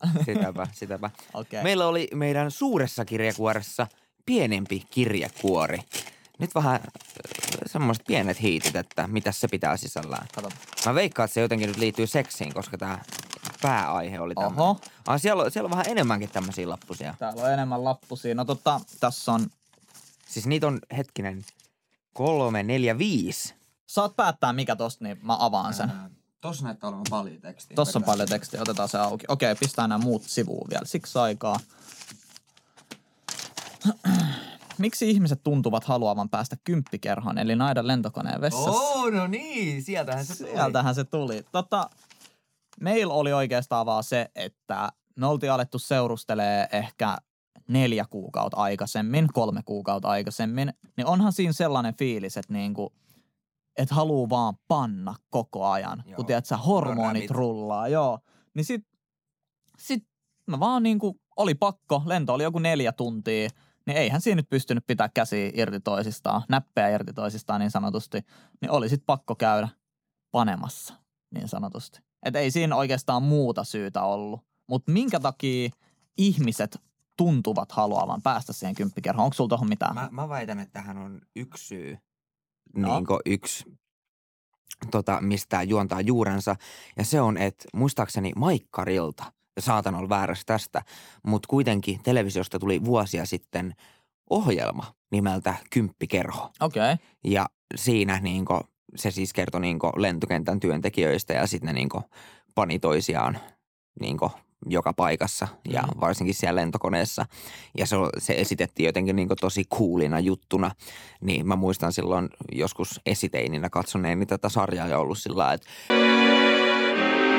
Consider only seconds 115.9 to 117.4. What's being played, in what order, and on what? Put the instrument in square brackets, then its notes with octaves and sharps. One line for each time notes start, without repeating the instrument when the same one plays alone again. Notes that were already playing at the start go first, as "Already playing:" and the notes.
Already playing: [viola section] A#3 C#4 F#4 B4 D5
F#3 A3 C4 D#4 G4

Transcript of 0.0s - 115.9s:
sitäpä, sitäpä. okay. Meillä oli meidän suuressa kirjakuoressa pienempi kirjakuori. Nyt vähän äh, semmoiset pienet hiitit, että mitä se pitää sisällään. Kato. Mä veikkaan, että se jotenkin nyt liittyy seksiin, koska tämä pääaihe oli tämä. Oho. Ah, siellä, on, siellä on vähän enemmänkin tämmöisiä lappusia. Täällä on enemmän lappusia. No totta, tässä on... Siis niitä on, hetkinen, kolme, neljä, viisi. Saat päättää mikä tosta, niin mä avaan sen. Ää, Tossa näyttää olevan paljon tekstiä. Tossa on paljon tekstiä, otetaan se auki. Okei, pistää nämä muut sivuun vielä siksi aikaa. Miksi ihmiset tuntuvat haluavan päästä kymppikerhoon, eli naidan lentokoneen vessassa? Oh, no niin, sieltähän se tuli. Sieltähän se tuli. Tota, meillä oli oikeastaan vaan se, että me oltiin alettu seurustelee ehkä neljä kuukautta aikaisemmin, kolme kuukautta aikaisemmin, niin onhan siinä sellainen fiilis, että niinku, että haluaa vaan panna koko ajan, joo. kun tiedät sä, hormonit no, rullaa, joo. Niin sit, sit mä vaan niinku, oli pakko, lento oli joku neljä tuntia, niin eihän siinä nyt pystynyt pitää käsiä irti toisistaan, näppejä irti toisistaan niin sanotusti, niin oli sit pakko käydä panemassa niin sanotusti. Että ei siinä oikeastaan muuta syytä ollut. Mutta minkä takia ihmiset tuntuvat haluavan päästä siihen kymppikerhoon? Onko sulla tuohon mitään? Mä, mä väitän, että tähän on yksi syy no. niin yksi, tota, mistä juontaa juurensa. Ja se on, että muistaakseni Maikkarilta saatan olla väärässä tästä, mutta kuitenkin televisiosta tuli vuosia sitten ohjelma nimeltä Kymppikerho. Okei. Okay. Ja siinä niin kuin, se siis kertoi niin lentokentän työntekijöistä ja sitten ne niin pani toisiaan niin joka paikassa ja Mm. varsinkin siellä lentokoneessa. Ja se, se esitettiin jotenkin niin tosi coolina juttuna. Niin mä muistan silloin joskus esiteininä katsoneeni tätä sarjaa ja ollut sillä että